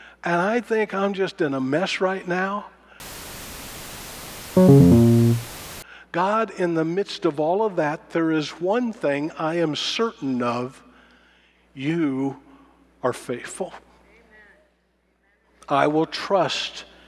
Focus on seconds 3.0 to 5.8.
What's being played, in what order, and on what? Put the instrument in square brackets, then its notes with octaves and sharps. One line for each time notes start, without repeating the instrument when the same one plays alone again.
[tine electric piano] F#3
C#3
F2
A#2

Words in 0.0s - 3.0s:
and I think I'm just in a mess right now.